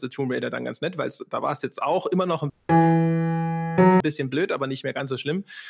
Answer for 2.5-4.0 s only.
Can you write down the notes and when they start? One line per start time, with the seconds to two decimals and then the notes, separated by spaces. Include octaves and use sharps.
2.69 E3
3.78 F#3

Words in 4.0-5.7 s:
bisschen blöd, aber nicht mehr ganz so schlimm.